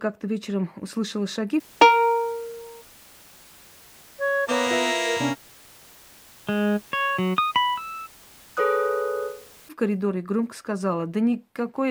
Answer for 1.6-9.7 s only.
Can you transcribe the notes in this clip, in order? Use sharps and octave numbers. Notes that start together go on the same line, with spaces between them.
A#4 A#5
C#5
A#3 B3 E4 C#5 A#5 D6
F4 B4 E5
A#4
C3 B3 C#4 D4
G#3
C#5
F#3
D#6
B5
E6
G#4 A4 B4 C#5 D#6 F#6